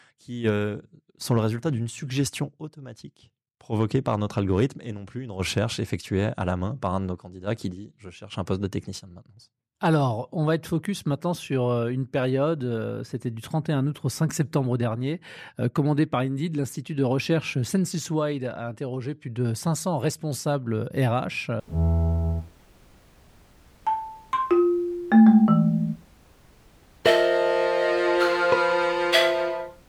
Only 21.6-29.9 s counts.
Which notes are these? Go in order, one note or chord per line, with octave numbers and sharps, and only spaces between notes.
E2
A5
C6
F4
A3
G#3
E3
F3 A#4 D#5 E5
F6
B4
E5